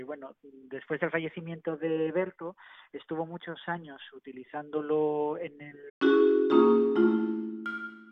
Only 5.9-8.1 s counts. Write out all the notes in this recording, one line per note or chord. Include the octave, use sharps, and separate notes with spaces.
C#4 E4 F#4 G#4
A#3 C#4 D#4 F4 G#4
A3 E4 F4
F6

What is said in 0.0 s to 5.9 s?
bueno, después del fallecimiento de Berto, estuvo muchos años utilizándolo en el